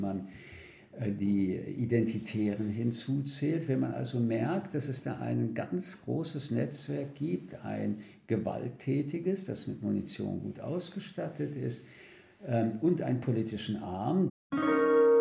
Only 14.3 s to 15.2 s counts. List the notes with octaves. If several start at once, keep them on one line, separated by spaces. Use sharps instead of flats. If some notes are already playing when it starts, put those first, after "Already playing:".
C#4
D#4
C#5
A#4